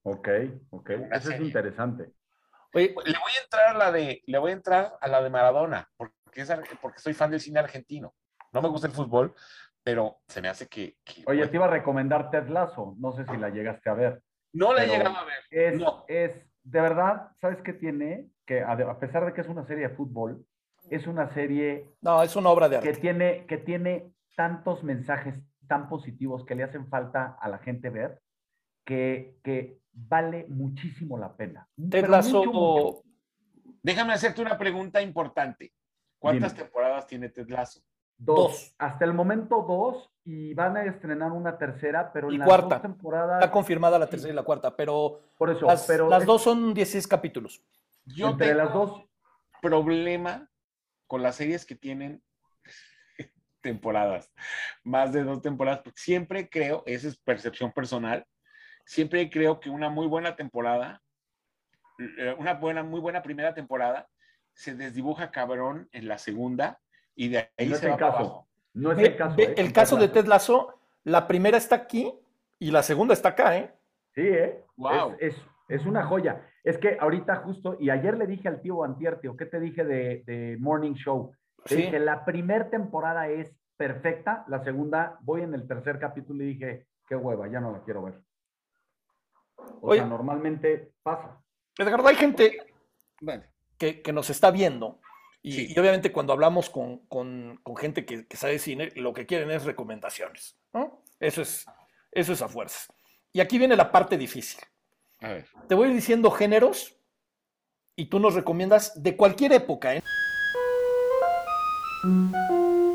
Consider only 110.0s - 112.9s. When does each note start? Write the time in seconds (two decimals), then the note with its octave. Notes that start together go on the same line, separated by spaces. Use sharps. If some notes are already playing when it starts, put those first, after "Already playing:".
110.05 G#6
110.55 B4
111.10 C5
111.22 F5
111.47 D#6
111.83 E6
112.04 F#3
112.33 F#5
112.49 F4